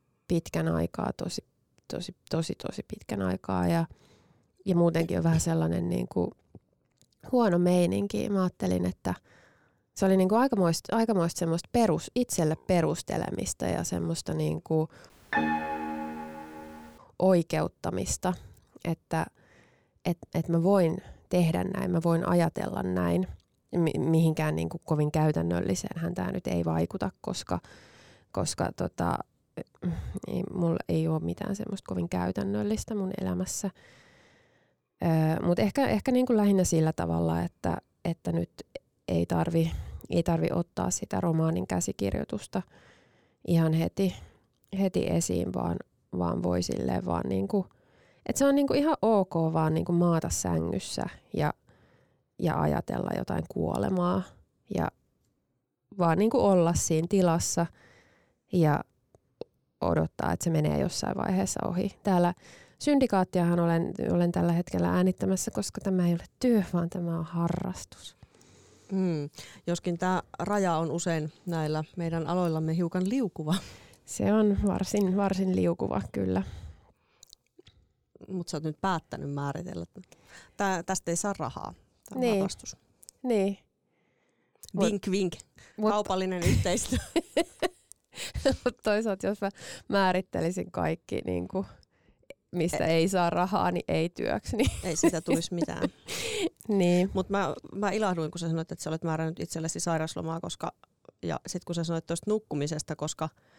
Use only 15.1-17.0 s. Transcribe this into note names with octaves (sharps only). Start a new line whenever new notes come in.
D#2 G#5 A6